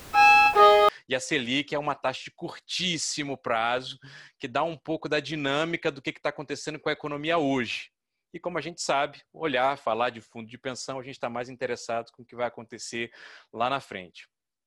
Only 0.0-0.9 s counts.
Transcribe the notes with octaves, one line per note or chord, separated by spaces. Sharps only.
G#5 E6
G#4 D#5